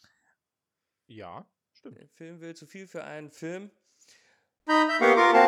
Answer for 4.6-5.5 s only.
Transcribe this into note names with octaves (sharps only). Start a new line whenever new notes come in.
D#4 A#5 B5 G6
E5 G6
A#3 B3 G4 F5 F#5 C#6
F4 A#4 C6 D6
A#3 C4 F#4 F5 A5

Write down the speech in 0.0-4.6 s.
Ja, stimmt. Der Film will zu viel für einen Film.